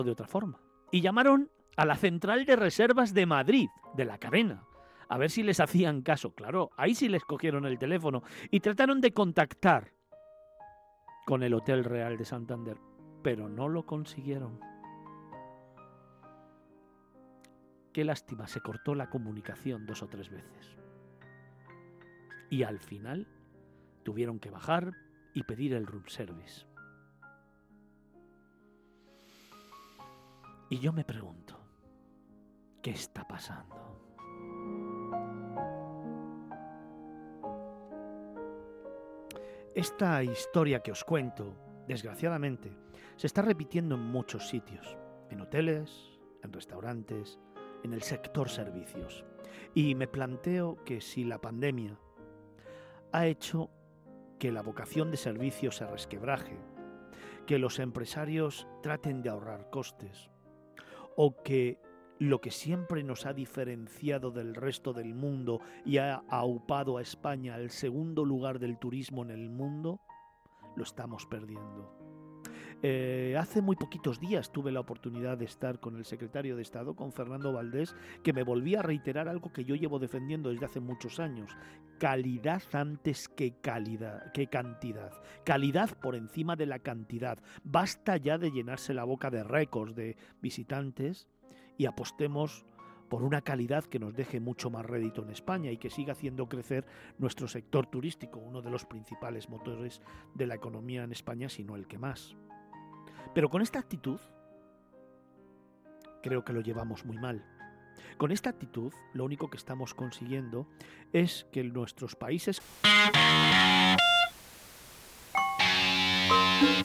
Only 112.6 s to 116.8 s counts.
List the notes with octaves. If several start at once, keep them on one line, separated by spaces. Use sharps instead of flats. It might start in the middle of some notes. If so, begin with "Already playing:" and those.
G#3
D#2 D#3
F#2
F5
G5 C#6
F#2 G#5
A#4 C6
D4 B4